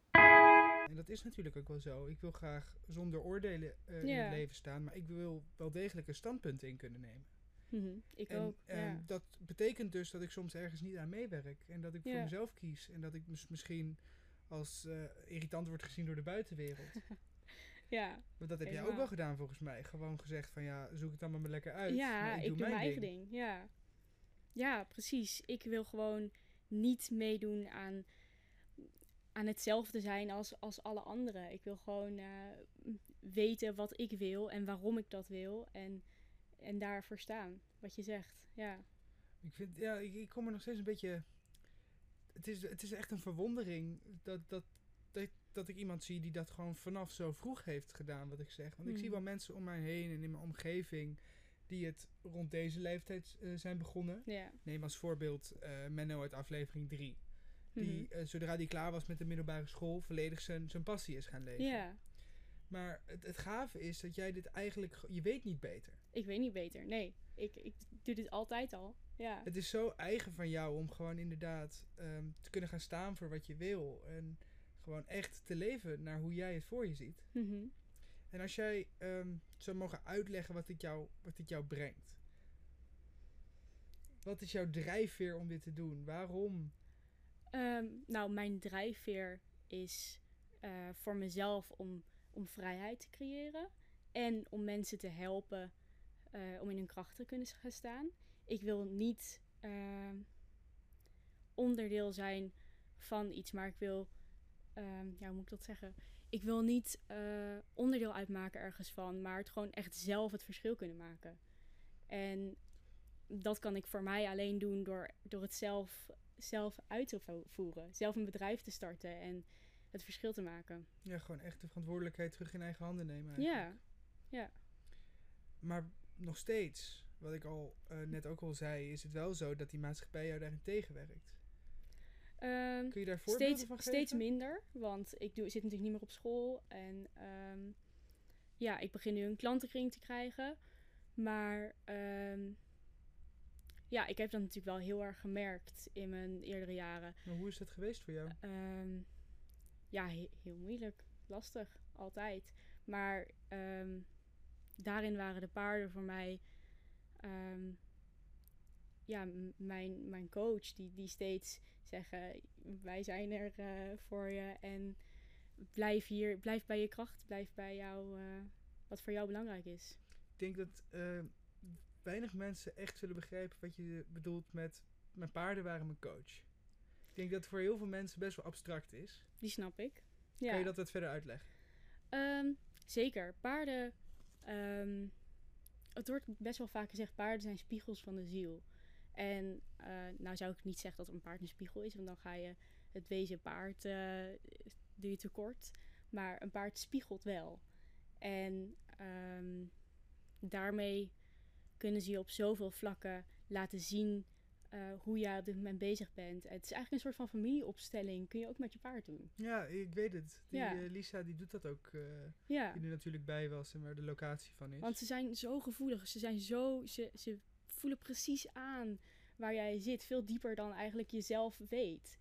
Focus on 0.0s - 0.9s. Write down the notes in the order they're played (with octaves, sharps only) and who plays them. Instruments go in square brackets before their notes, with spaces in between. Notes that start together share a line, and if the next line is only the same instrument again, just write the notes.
[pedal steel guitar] E4 G#4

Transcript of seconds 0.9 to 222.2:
En dat is natuurlijk ook wel zo. Ik wil graag zonder oordelen eh, in het leven staan, maar ik wil wel degelijk een standpunt in kunnen nemen. Mhm, Ik En ook. ehm, ja. dat betekent dus dat ik soms ergens niet aan meewerk. En dat ik voor Ja. mezelf kies. En dat ik mis- misschien als eh, irritant wordt gezien door de buitenwereld. ja. Maar dat heb jij ook wel gedaan volgens mij. Gewoon gezegd van ja, zoek het dan maar lekker uit. Ja, maar ik, ik, doe mijn eigen ding. Ja. ja, precies. Ik wil gewoon niet meedoen aan aan hetzelfde zijn als, als alle anderen. Ik wil gewoon eh, weten wat ik wil en waarom ik dat wil. En, en daarvoor staan. Wat je zegt. Ja. Ik vind, ja, ik, ik kom er nog steeds een beetje. Het is, het is echt een verwondering dat, dat, dat, dat ik iemand zie die dat gewoon vanaf zo vroeg heeft gedaan, wat ik zeg. Want ik zie wel mensen om mij heen en in mijn omgeving die het rond deze leeftijd eh, zijn begonnen. Ja. Neem als voorbeeld eh Menno uit aflevering 3. Die, Mhm. eh, zodra hij klaar was met de middelbare school, volledig zijn, zijn passie is gaan leven. Ja. Maar het, het gave is dat jij dit eigenlijk... ge- Je weet niet beter. Ik weet niet beter. Nee. Ik, ik doe dit altijd al. Ja. Het is zo eigen van jou om gewoon inderdaad ehm, te kunnen gaan staan voor wat je wil. En gewoon echt te leven naar hoe jij het voor je ziet. Mhm. En als jij ehm, zou mogen uitleggen wat dit, jou, wat dit jou brengt. Wat is jouw drijfveer om dit te doen? Waarom? Ehm, nou, mijn drijfveer is eh, voor mezelf om, om vrijheid te creëren. En om mensen te helpen eh, om in hun kracht te kunnen gaan staan. Ik wil niet ehm, onderdeel zijn van iets, maar ik wil, ehm, ja, hoe moet ik dat zeggen? Ik wil niet eh, onderdeel uitmaken ergens van, maar het gewoon echt zelf het verschil kunnen maken. En dat kan ik voor mij alleen doen door, door het zelf, zelf uit te vo- voeren. Zelf een bedrijf te starten en het verschil te maken. Ja, gewoon echt de verantwoordelijkheid terug in eigen handen nemen. eigenlijk. Ja, Maar nog steeds, wat ik al eh, net ook al zei, is het wel zo dat die maatschappij jou daarin tegenwerkt. Ehm, Kun je daar voorbeelden steeds, van geven? steeds minder, want ik doe, zit natuurlijk niet meer op school. En ehm, ja, ik begin nu een klantenkring te krijgen. Maar ehm, ja, ik heb dat natuurlijk wel heel erg gemerkt in mijn eerdere jaren. Maar hoe is dat geweest voor jou? Ja, he- heel moeilijk. Lastig, altijd. Maar ehm, daarin waren de paarden voor mij... ehm, ja, mijn, mijn coach die, die steeds zeggen... Wij zijn er eh, voor je en blijf hier, blijf bij je kracht. Blijf bij jou, eh, wat voor jou belangrijk is. Ik denk dat eh, weinig mensen echt zullen begrijpen wat je bedoelt met mijn paarden waren mijn coach. Ik denk dat het voor heel veel mensen best wel abstract is. Die snap ik. Ja. Kan je dat wat verder uitleggen? Ehm, zeker. Paarden. ehm, het wordt best wel vaak gezegd: paarden zijn spiegels van de ziel. En eh, nou zou ik niet zeggen dat een paard een spiegel is, want dan ga je het wezen paard eh, doe je tekort. Maar een paard spiegelt wel. En ehm, daarmee kunnen ze je op zoveel vlakken laten zien eh, hoe jij op dit moment bezig bent. Het is eigenlijk een soort van familieopstelling. Kun je ook met je paard doen. Ja, ik weet het. Die, Ja. eh, Lisa die doet dat ook. Ja. Die er natuurlijk bij was en waar de locatie van is. Want ze zijn zo gevoelig. Ze zijn zo. Ze, ze voelen precies aan waar jij zit. Veel dieper dan eigenlijk jezelf weet.